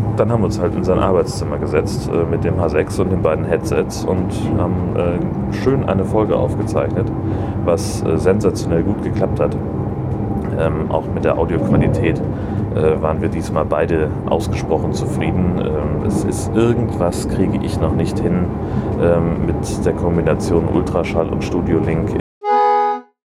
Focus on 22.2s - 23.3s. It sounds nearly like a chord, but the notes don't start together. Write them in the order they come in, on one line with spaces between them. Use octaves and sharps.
G#4 B4 B3